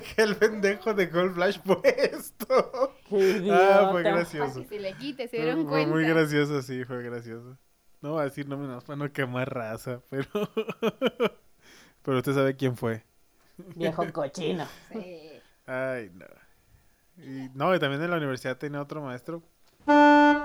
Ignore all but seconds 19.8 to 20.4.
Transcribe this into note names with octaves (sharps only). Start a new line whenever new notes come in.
D4